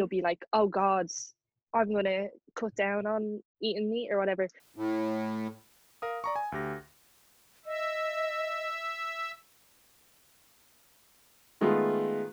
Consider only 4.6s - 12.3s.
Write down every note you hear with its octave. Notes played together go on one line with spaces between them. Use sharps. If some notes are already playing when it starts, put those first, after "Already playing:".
A2
A#4 F5 D#6
D5 A#5 C#6
G#5
D2 G4 A#6
D#5 E5
D#3 G#3 A3 B3 F4